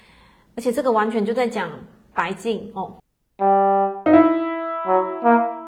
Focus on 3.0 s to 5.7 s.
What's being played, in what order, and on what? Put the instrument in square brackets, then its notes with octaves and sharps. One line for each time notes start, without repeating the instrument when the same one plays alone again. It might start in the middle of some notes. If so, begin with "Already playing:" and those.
[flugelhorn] G3
[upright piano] D#4
E4
[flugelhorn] F#3
A#3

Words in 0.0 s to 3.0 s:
而且这个完全就在讲白净哦。